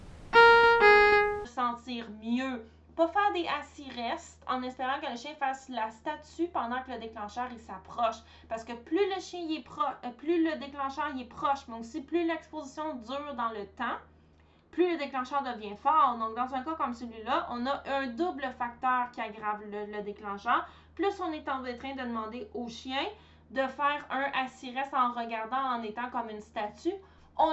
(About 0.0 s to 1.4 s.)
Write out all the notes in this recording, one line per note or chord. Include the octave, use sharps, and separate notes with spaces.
A#4
G#4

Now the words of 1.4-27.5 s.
sentir mieux. Pas faire des assis restes en espérant que le chien fasse la statue pendant que le déclencheur il s'approche. Parce que plus le chien est proche, euh, plus le déclencheur est proche, mais aussi plus l'exposition dure dans le temps, plus le déclencheur devient fort. Donc, dans un cas comme celui-là, on a un double facteur qui aggrave le, déclencheur. Plus on est en train de demander au chien de faire un assis en regardant en étant comme une statue, on